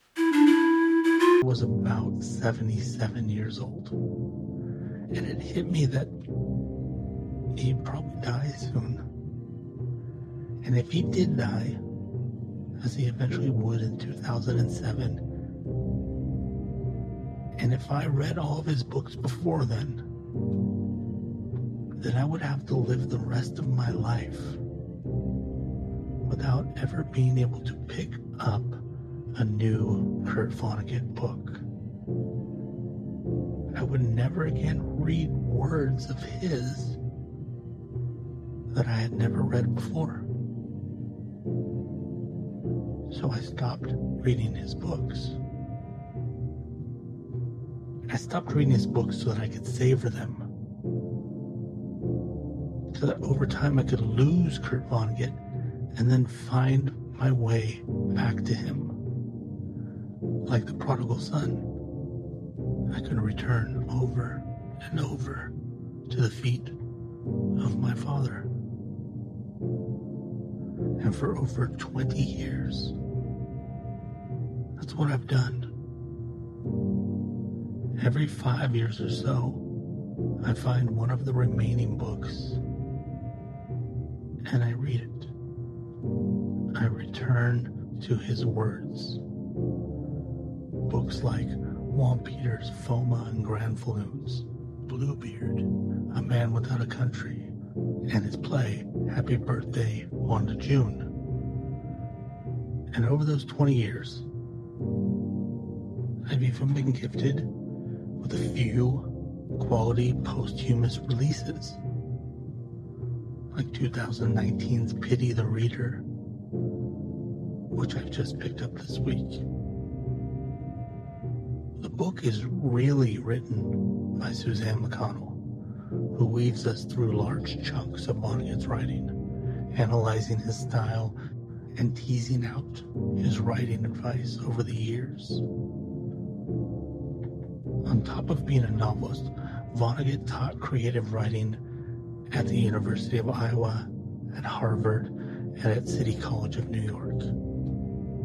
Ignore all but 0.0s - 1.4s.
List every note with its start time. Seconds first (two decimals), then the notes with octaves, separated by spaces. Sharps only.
0.17 E4
0.32 D4
0.46 E4
1.04 E4
1.19 F4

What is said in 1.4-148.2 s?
was about 77 years old. And it hit me that he'd probably die soon. And if he did die, as he eventually would in 2007, and if I read all of his books before then, then I would have to live the rest of my life without ever being able to pick up a new Kurt Vonnegut book. I would never again read words of his that I had never read before. So I stopped reading his books. I stopped reading his books so that I could savor them. So that over time I could lose Kurt Vonnegut and then find my way back to him. Like the prodigal son, I could return over and over to the feet of my father. And for over 20 years, that's what I've done. Every five years or so, I find one of the remaining books and I read it. I return to his words. Books like Wampeters, Foma and Granfalloons, Bluebeard, A Man Without a Country, and his play, Happy Birthday, Wanda June. And over those 20 years, I've even been gifted with a few quality posthumous releases, like 2019's Pity the Reader, which I've just picked up this week. The book is really written by Suzanne McConnell, who weaves us through large chunks of Vonnegut's writing, analyzing his style and teasing out his writing advice over the years. On top of being a novelist, Vonnegut taught creative writing at the University of Iowa, at Harvard, and at City College of New York.